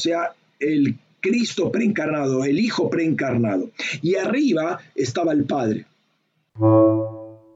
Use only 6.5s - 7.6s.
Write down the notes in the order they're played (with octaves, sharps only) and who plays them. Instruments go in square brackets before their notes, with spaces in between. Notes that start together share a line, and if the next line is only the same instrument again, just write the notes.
[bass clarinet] A2